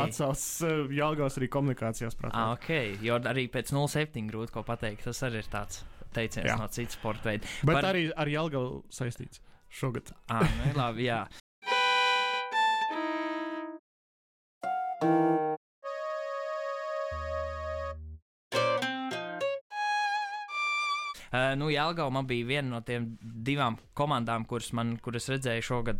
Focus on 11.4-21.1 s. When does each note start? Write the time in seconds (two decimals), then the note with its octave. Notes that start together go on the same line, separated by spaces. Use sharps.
11.65 B4 G5
12.53 A5
12.90 D#4 E4
14.63 F5 F#5
15.01 D#3 E3
15.84 C#5 D#5
17.11 D#2
18.52 A#2 C#4 C5 D5
18.77 B3 C4
19.11 F3 D#4
19.41 C#5
19.74 G#5
20.51 D6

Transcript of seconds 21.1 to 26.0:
Uh, nu, Jālgau man bija viena no tiem divām komandām, kuras, man, kuras redzēju šogad,